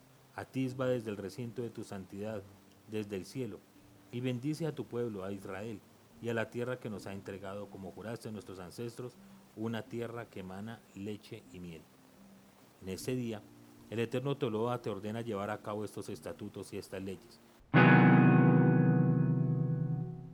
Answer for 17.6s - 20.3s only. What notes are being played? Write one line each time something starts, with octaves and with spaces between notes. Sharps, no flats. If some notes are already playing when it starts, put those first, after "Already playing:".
C3 D#3 E3 F#3 B3 G#4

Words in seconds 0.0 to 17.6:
Atisba desde el recinto de tu santidad, desde el cielo, y bendice a tu pueblo, a Israel, y a la tierra que nos ha entregado, como juraste a nuestros ancestros, una tierra que emana leche y miel. En ese día, el Eterno Toloa te ordena llevar a cabo estos estatutos y estas leyes.